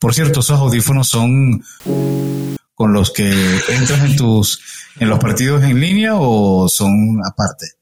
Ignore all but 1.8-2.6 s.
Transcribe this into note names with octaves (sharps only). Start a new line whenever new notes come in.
C#3 F#3 C#4 E4 G#4